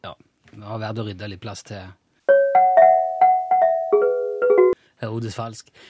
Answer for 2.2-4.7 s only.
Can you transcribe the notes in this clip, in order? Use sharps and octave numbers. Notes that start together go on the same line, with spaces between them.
C#5
F#5
E5
F#5
F#5
F#5
E5
G#4
B4
B4
G#4
F#4